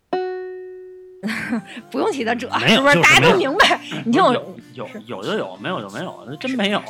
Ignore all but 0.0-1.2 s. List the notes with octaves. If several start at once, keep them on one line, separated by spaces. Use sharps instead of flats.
F#4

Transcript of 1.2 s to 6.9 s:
不用提他这，没有是不是？大家都明白。你听我有有有就有，没有就没有，真没有。